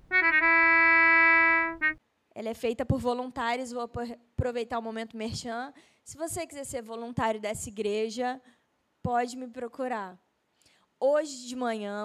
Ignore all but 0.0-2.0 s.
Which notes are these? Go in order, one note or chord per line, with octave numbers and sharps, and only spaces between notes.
F#4
E4
D#4
E4
D#4